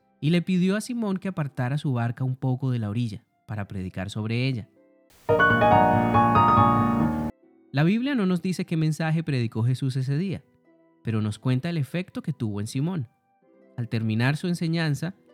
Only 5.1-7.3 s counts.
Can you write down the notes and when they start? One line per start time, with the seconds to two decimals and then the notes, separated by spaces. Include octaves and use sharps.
5.29 A#1 A#4 D#5
5.39 C#6 F#6
5.50 A#2 C#6 F#6
5.61 D#5 G#5
5.71 A#1 F#5 A#5
5.93 A#2
6.14 A#1 G#5 C#6
6.35 A#2 A#5 D#6
6.48 D#6
6.57 A#1 G#5 C#6
6.78 A#2
7.00 D#2